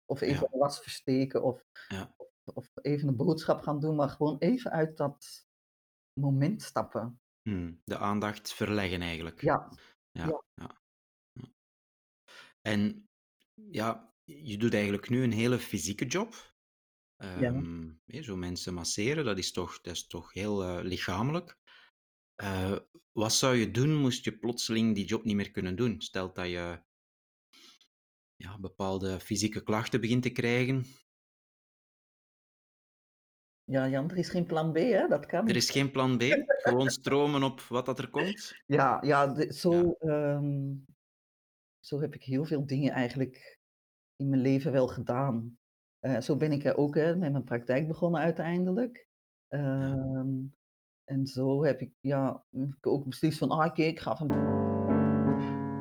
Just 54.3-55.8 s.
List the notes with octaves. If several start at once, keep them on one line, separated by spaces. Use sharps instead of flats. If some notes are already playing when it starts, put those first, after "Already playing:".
Already playing: G2 D3 A3 C#4
G2
D3 A3 C#4
C#3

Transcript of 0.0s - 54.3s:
Of even Ja. was versteken of, Ja. of, of even een boodschap gaan doen, maar gewoon even uit dat moment stappen. Hmm, De aandacht verleggen eigenlijk. Ja, Ja, Ja. ja, ja. En ja, je doet eigenlijk nu een hele fysieke job. Ehm, hè, zo mensen masseren, dat is toch, dat is toch heel eh, lichamelijk. Eh, wat zou je doen moest je plotseling die job niet meer kunnen doen? Stel dat je ja, bepaalde fysieke klachten begint te krijgen. ja, Jan, er is geen plan B, hè? Dat kan Er niet. is geen plan B, gewoon stromen op wat dat er komt. Ja, ja, de- zo, ehm, zo heb ik heel veel dingen eigenlijk in mijn leven wel gedaan. Eh, zo ben ik er ook hè, met mijn praktijk begonnen uiteindelijk. Ehm, En zo heb ik, ja, heb ik ook beslist van, ah, oké, ik ga van